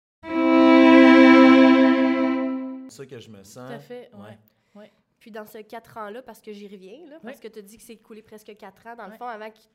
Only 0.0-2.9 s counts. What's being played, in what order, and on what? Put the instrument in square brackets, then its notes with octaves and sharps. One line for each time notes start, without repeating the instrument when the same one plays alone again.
[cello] C4 E4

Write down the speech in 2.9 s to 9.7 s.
ça que je me sens Tout à fait, ouais. ouais. Puis dans ces quatre ans-là, parce que j'y reviens, là, parce Oui. que tu dis que c'est écoulé presque quatre ans, dans le fond, avant que tu